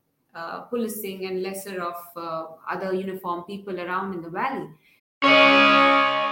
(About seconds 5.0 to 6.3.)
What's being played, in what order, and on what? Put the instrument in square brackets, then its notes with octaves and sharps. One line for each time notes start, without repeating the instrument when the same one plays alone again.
[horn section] C#4 [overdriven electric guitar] C#5 D#5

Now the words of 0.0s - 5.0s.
uh, policing and lesser of uh, other uniform people around in the valley.